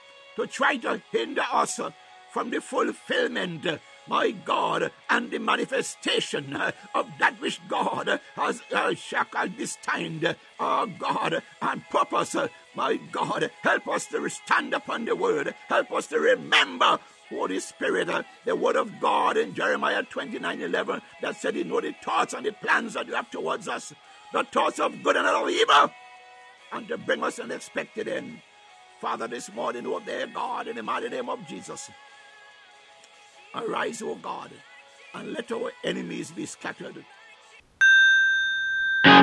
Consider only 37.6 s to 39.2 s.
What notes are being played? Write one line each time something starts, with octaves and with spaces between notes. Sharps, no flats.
G6
F#2 G#4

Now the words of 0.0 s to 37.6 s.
to try to hinder us from the fulfillment my God, and the manifestation of that which God has uh, shackled destined, our God, and purpose. My God, help us to stand upon the word. Help us to remember Holy Spirit, uh, the word of God in Jeremiah 29 11 that said, You know the thoughts and the plans that you have towards us, the thoughts of good and of evil, and to bring us an expected end. Father, this morning, oh dear God, in the mighty name of Jesus, Arise, O God, and let our enemies be scattered.